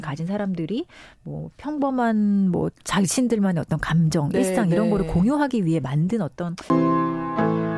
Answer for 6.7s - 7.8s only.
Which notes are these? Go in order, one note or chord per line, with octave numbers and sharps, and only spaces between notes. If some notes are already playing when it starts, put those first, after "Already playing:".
Already playing: C3 E3 C4 E4 C6
A2 E3 A3 E4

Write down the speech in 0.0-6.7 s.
가진 사람들이 뭐 평범한 뭐 자신들만의 어떤 감정, 네, 일상 이런 네. 거를 공유하기 위해 만든 어떤